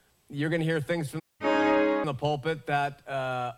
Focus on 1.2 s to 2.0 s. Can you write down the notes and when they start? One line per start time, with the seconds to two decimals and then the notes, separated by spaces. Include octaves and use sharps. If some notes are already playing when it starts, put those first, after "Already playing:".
1.42 G#3 C#4 D#4 G#4 C#5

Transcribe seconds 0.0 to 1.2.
You're going to hear things from